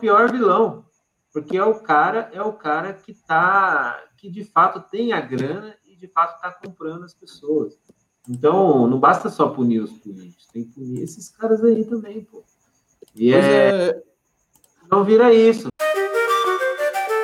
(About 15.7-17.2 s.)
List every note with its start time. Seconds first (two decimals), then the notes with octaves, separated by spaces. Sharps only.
15.80 D#5
15.95 G4
16.13 A#4
16.29 D6
16.46 F#4
16.59 C5
16.78 D5
16.94 G5
17.09 A4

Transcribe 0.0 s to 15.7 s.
pior vilão. porque é o cara, é o cara que tá, que de fato tem a grana e de fato está comprando as pessoas. Então, não basta só punir os políticos, tem que punir esses caras aí também, pô. E é, é... não vira isso,